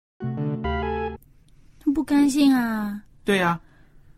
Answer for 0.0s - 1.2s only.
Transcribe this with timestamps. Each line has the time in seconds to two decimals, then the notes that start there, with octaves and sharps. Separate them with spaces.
0.20 C3 A3 F#4
0.38 D3
0.64 D2 G4 F5 B5
0.82 A4 G#5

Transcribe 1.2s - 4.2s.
不甘心啊！对呀、